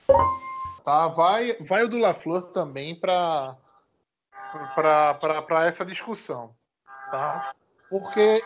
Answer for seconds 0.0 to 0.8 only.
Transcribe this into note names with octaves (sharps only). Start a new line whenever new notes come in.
C#5
A#5
C6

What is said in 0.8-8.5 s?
tá? Vai, vai o do LaFleur também para essa discussão, tá? Porque